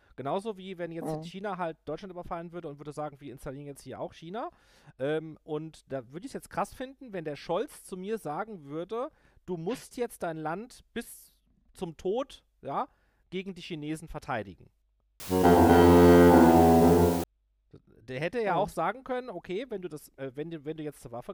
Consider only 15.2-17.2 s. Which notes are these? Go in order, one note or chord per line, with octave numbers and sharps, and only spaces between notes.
F#2
F2
E2
F2
E2
F2